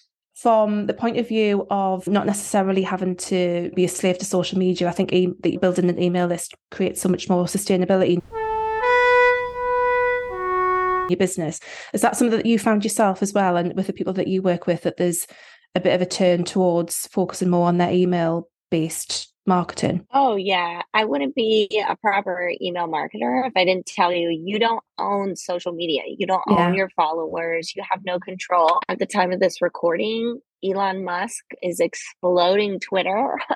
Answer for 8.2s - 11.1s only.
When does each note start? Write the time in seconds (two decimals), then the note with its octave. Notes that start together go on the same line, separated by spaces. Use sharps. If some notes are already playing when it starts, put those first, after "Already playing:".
8.33 A4
8.81 B4
9.54 B4
10.32 F#4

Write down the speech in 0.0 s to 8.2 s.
from the point of view of not necessarily having to be a slave to social media, I think e- that building an email list creates so much more sustainability in